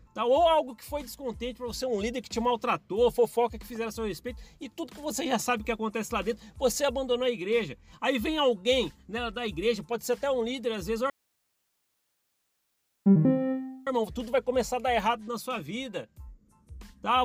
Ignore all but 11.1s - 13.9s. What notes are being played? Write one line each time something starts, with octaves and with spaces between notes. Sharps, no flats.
G3
D#3
C4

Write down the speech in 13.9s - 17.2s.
irmão, tudo vai começar a dar errado na sua vida. Tá?